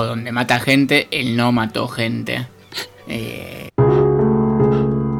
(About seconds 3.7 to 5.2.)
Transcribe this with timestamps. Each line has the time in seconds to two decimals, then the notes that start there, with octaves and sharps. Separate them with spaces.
3.78 C#2 G#4
3.88 F#4
3.98 G#4
4.19 A3
4.60 C#2 G#4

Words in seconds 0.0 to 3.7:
donde mata gente, él no mató gente. Eh,